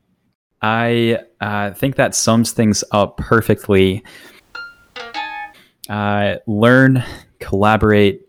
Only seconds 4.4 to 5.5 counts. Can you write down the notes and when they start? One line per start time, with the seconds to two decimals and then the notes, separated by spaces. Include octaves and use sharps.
4.55 F6
4.96 A#3 B3
5.14 D#4 G#5 A5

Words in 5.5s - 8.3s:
Uh, learn collaborate.